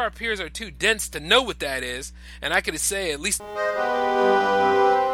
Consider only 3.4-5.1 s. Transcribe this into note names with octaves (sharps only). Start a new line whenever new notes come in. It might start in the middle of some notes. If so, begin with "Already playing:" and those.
Already playing: G#3
C5 D#5
B3 G4 B4
G2
C4